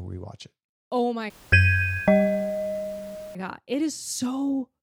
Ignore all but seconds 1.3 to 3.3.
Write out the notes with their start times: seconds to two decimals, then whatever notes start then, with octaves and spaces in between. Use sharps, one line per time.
1.52 F#2 G6 G#6 D#7
2.08 G3 D#5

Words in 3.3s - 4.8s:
god, it is so